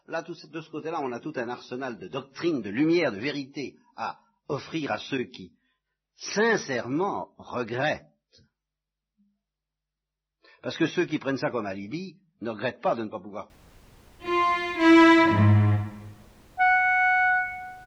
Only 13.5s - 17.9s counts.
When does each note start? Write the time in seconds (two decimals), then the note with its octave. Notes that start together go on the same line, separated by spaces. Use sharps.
14.24 F4
14.79 E4
15.32 G#2
16.60 F#5